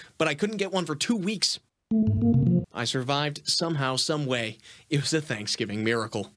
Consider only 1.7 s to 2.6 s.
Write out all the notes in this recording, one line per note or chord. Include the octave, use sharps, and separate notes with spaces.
A3
G#2
A#3
C3
F3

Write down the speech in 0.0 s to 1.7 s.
but I couldn't get one for two weeks.